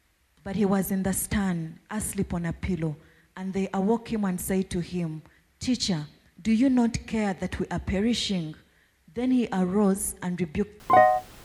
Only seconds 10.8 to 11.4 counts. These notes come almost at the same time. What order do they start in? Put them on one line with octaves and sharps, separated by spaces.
C6 F#5 D#5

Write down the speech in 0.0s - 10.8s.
But he was in the stern, asleep on a pillow. And they awoke him and said to him, Teacher, do you not care that we are perishing? Then he arose and rebuked